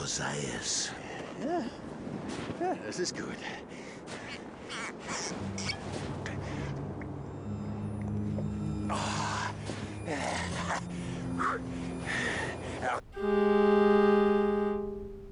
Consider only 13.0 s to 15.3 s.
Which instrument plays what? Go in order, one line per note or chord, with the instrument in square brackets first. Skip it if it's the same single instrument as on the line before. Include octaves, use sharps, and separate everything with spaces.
[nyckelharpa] G#3 G4